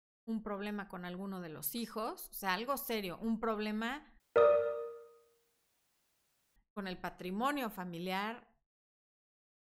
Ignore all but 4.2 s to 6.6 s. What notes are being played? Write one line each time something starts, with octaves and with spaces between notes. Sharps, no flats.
A#4 D5 D#6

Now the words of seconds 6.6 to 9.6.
con el patrimonio familiar,